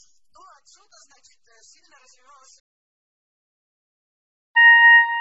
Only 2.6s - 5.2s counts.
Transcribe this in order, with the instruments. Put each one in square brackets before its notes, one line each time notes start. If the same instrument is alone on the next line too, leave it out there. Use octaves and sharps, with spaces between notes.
[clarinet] A#5